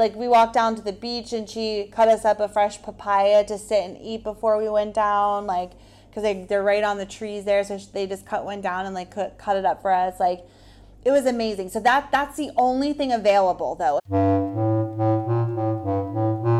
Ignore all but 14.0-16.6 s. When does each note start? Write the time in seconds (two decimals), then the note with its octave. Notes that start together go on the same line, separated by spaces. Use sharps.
14.08 G2
14.51 A2
14.95 A2
15.24 A#2
15.53 A2
15.82 G2
16.11 A2
16.40 A#2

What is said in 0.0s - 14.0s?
Like we walked down to the beach and she cut us up a fresh papaya to sit and eat before we went down. Like because they they're right on the trees there, so they just cut one down and like cut, cut it up for us. Like it was amazing. So that that's the only thing available though.